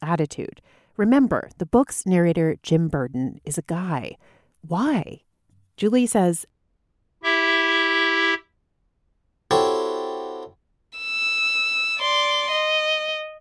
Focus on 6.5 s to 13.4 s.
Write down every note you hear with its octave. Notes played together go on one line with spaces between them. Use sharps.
E4 G4 E5
C4 E4 F#4 G4 A4 C#5
E6
D5 C6
D#5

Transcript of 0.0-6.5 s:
attitude. Remember, the book's narrator, Jim Burden, is a guy. Why? Julie says,